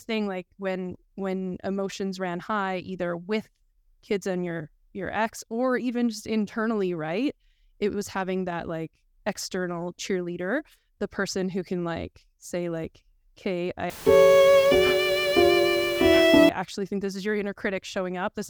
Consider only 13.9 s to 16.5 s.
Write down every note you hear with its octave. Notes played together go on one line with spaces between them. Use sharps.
G4 A4 C#5
F#4 G#4 D5
F4 G4
E4 F#4 E5
D4 E4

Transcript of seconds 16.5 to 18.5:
actually think this is your inner critic showing up. This